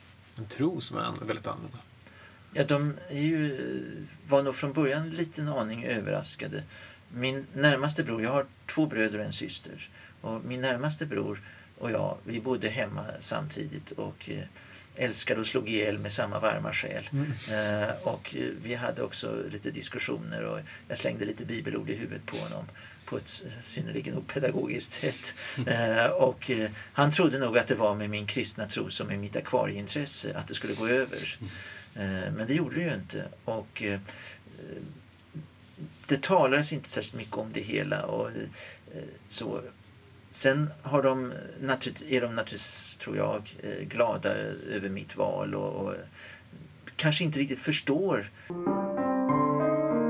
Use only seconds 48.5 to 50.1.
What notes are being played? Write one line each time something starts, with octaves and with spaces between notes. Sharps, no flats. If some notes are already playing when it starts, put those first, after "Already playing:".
Already playing: F3
G3
C4
D3 C6
D#4
A#3